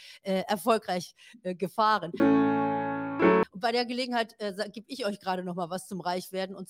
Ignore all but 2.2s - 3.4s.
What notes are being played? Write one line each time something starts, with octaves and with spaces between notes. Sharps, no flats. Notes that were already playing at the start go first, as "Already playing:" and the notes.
Already playing: A2 E3 A3 C#4
F#3 A3 E4